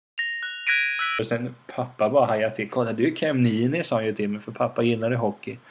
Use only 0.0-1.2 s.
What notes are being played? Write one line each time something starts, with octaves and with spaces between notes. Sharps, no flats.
A#6 F7
F#6
F#6 G#6 A#6 B6 D7 D#7
E6 F#6 B6 F#7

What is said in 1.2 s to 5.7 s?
Och sen pappa bara hajade till. Kolla du är Cam Nini sa han ju till mig. För pappa gillade hockey.